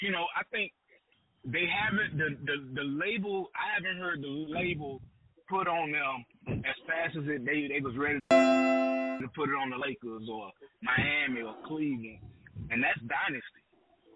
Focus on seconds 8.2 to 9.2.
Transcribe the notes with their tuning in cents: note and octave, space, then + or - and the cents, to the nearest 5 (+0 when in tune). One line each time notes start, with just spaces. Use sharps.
C4 +0 F4 +15 E5 +15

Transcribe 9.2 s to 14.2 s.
to put it on the Lakers or Miami or Cleveland, and that's dynasty.